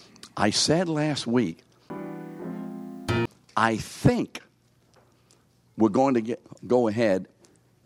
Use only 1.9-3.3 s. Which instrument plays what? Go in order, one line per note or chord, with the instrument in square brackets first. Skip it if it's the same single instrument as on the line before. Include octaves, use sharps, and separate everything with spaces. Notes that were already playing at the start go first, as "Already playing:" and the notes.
Already playing: [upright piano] E3 G3 B3 D4 F#4
F3 G#3 C4
[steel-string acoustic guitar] A#2 [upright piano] G#3 C4 F4